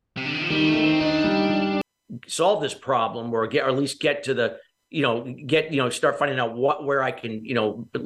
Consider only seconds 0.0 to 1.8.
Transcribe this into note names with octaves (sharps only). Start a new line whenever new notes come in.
C3
D3
D#3
F3
D#3 G3
A3
D#3
C4
D4 D#4
G3
G3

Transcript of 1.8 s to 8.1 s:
solve this problem or get or at least get to the you know get you know start finding out what where I can you know